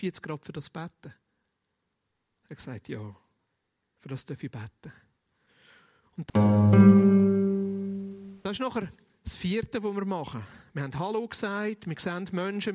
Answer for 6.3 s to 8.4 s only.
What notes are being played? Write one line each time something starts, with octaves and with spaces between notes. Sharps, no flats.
G#2
G3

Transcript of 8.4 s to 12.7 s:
das ist nachher das vierte, was wir machen. Wir haben Hallo gesagt, wir sehen Menschen